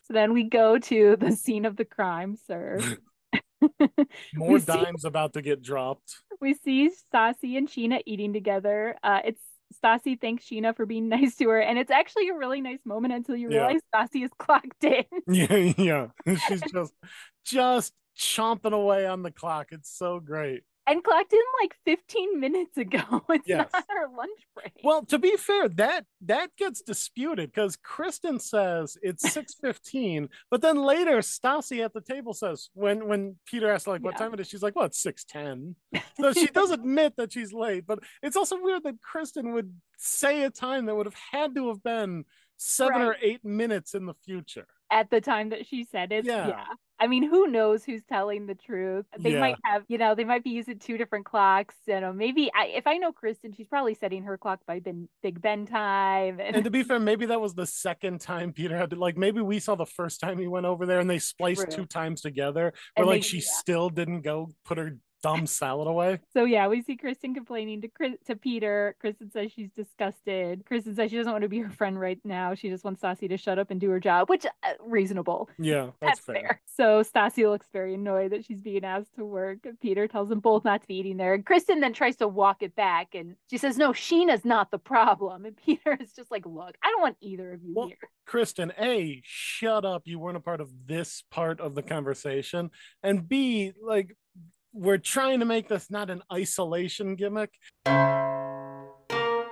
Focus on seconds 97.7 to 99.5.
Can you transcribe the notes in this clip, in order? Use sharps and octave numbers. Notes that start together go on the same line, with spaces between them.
C#3 C5 E5
A#3 A#4